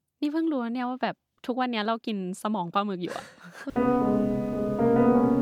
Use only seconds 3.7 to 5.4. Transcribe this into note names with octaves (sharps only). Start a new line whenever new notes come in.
C#3 B3
G#3
C#3
G#3
C#3 A#3
B3
G#3
C#4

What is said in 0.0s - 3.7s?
นี่เพิ่งรู้นะเนี่ยว่าแบบทุกวันเนี้ยเรากินสมองปลาหมึกอยู่อะ